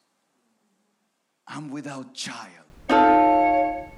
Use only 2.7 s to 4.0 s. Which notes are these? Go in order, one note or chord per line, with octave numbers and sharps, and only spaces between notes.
D#4 F4 A4 C#5 F5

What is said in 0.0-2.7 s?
I'm without child.